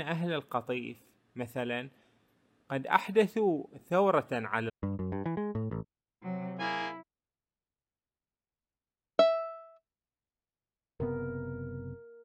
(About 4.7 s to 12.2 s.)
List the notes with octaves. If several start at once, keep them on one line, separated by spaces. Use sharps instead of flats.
G2
F#2
G2
E3
G#3
A2
A1
C3 F#3
A#3 E4 G#4 G#5
E5
F#1 C3 B3 A#4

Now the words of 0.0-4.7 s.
أهل القطيف مثلا قد أحدثوا ثورة على